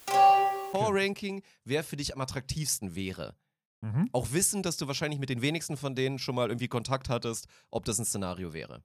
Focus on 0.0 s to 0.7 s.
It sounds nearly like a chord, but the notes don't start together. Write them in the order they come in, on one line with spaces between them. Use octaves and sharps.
G4 C5 C#5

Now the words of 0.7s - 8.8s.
Power-Ranking, wer für dich am attraktivsten wäre. Mhm. Auch wissen, dass du wahrscheinlich mit den wenigsten von denen schon mal irgendwie Kontakt hattest, ob das ein Szenario wäre.